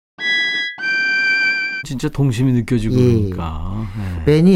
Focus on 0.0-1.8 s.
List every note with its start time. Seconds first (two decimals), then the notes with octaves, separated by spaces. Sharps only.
0.22 G#6 B6
0.81 G6 D7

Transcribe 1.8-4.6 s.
진짜 동심이 느껴지고 예. 그러니까. 네. Ben이